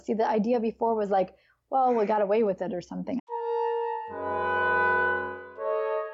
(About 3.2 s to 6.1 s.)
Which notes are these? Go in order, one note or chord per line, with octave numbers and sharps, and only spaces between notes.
A#4 A5 A#5
F#2 G#3 B4
A4 C#5 D#5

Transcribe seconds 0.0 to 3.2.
See, the idea before was like, well, we got away with it or something.